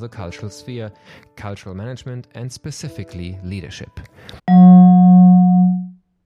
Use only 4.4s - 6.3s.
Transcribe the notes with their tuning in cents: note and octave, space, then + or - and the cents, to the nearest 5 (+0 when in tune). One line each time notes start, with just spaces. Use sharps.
F#3 -35